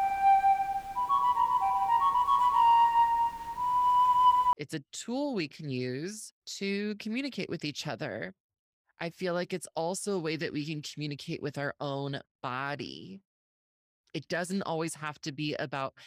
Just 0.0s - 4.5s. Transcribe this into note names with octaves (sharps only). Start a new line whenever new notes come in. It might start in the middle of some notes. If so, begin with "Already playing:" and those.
Already playing: G5
B5
C#6
B5
A#5
B5
G5
B5
A#5
C#6
B5
C#6
B5
A#5
B5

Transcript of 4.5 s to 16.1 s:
It's a tool we can use to communicate with each other. I feel like it's also a way that we can communicate with our own body. It doesn't always have to be about